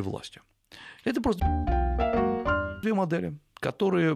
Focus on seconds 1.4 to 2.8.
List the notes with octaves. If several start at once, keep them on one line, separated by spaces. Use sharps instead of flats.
D#2 D4 G5
B1 E2 F4 G5
A#3 E5 F5
F#2 G#3 A#3 F#4
E2 G2 D4 C6 F6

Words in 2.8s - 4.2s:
две модели, которые